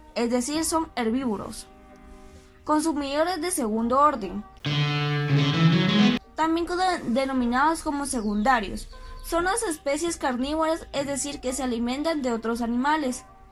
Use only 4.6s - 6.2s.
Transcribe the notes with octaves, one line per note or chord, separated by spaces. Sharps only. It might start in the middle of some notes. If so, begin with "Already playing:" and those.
D3
C#3
D3
E3
F#3
G#3
B3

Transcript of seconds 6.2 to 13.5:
también denominados como secundarios, son las especies carnívoras, es decir, que se alimentan de otros animales.